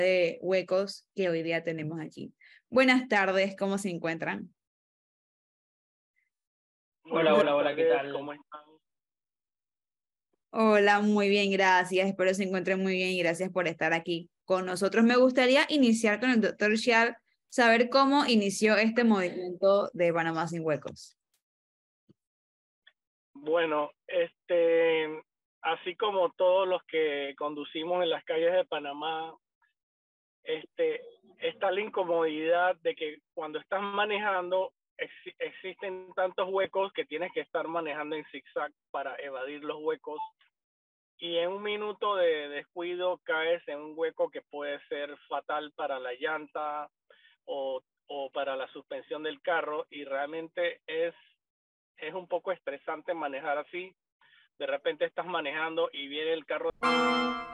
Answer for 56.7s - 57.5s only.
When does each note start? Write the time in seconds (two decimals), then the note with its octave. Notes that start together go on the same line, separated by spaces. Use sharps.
56.83 E3 A#3 B3 F5 C6 D6 E6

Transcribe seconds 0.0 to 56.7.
de huecos que hoy día tenemos aquí. Buenas tardes, ¿cómo se encuentran? Hola, hola, hola, ¿qué tal? ¿Cómo están? Hola, muy bien, gracias. Espero se encuentren muy bien y gracias por estar aquí con nosotros. Me gustaría iniciar con el doctor Xial, saber cómo inició este movimiento de Panamá sin huecos. Bueno, este, así como todos los que conducimos en las calles de Panamá, este, está la incomodidad de que cuando estás manejando existen tantos huecos que tienes que estar manejando en zigzag para evadir los huecos y en un minuto de descuido caes en un hueco que puede ser fatal para la llanta o, o para la suspensión del carro y realmente es, es un poco estresante manejar así. De repente estás manejando y viene el carro